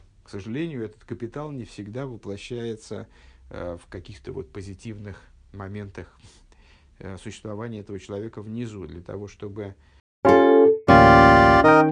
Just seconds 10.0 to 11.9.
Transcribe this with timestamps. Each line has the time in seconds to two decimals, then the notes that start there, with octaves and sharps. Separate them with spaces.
10.25 C#4 F4 G4 A4
10.88 A1 D2 A#3 C#4 F4 G4 D5
11.64 D#3 A#4 D#5 G5